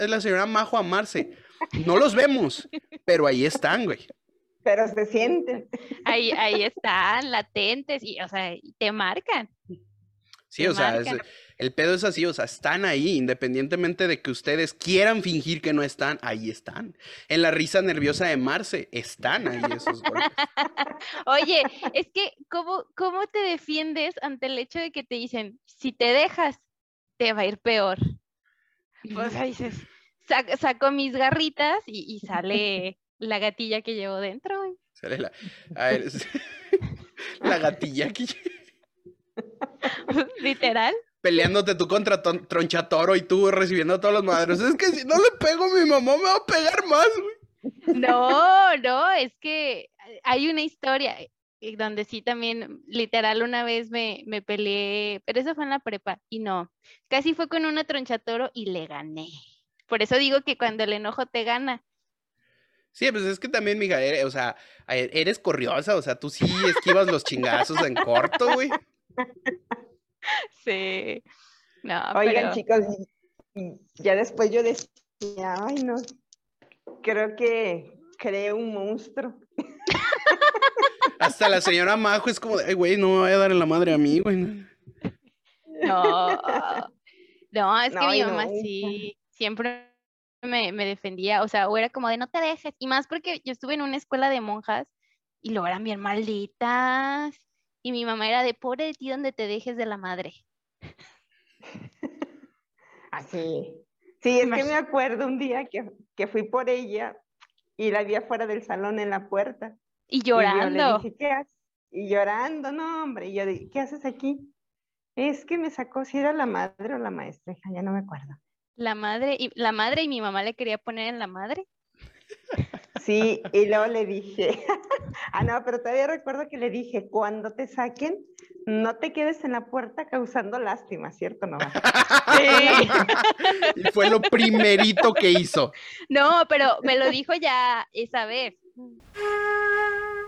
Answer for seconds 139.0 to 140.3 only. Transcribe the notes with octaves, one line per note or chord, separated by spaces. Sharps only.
G#4